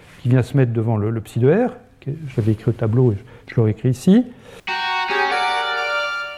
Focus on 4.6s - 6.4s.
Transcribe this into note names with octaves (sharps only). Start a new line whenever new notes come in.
F#4 G5 A#5
C#4 G4 G#4 G5
A#4 D5 F#5
D6 F6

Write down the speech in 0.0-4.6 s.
qui vient se mettre devant le, psi de R. je l'avais écrit au tableau et je, l'aurais écrit ici.